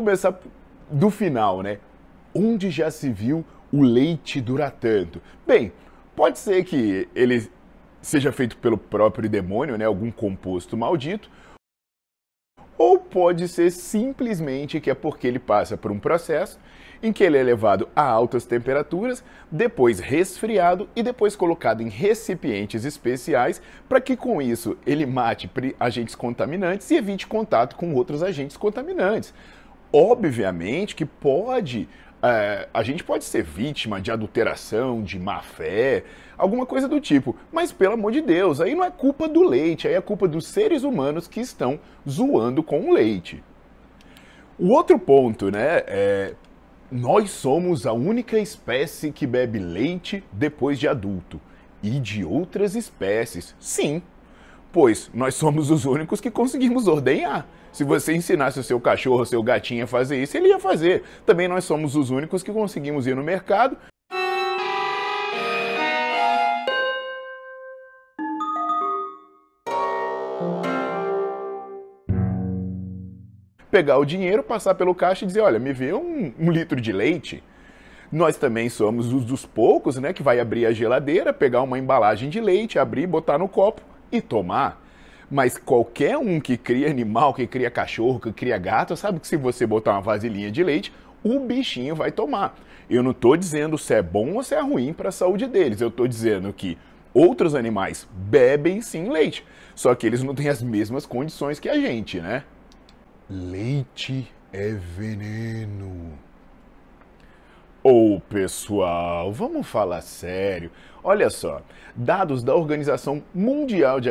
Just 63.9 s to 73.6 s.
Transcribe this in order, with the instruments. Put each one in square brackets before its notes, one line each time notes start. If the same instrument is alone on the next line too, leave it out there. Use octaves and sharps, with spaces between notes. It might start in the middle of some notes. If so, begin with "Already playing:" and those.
[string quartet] F#4 G4 E6
[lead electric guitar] G4 G#4 [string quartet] B5
[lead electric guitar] G3 A#3 [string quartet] D#6
[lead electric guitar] B3 F#5 [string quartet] D#4
[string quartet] F5 G#5
[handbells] C5
[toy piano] D#4
D#6
F5
D#6
G4
[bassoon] C2 [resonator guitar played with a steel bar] A#4 C#5
[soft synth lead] F3
[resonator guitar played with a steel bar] G3 C4
[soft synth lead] G4
[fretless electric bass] F#2 A#2